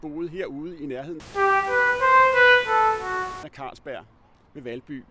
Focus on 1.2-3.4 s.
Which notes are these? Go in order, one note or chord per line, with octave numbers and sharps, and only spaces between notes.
G4
B4
C5
B4
A4
F#4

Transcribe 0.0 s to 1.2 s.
boet herude i nærheden